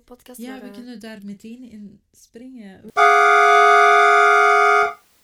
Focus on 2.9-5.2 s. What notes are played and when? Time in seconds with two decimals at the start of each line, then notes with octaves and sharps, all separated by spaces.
2.97 G#4 F5 F#5 D6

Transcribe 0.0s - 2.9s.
podcast. Ja, maar, we eh, kunnen daar meteen in springen.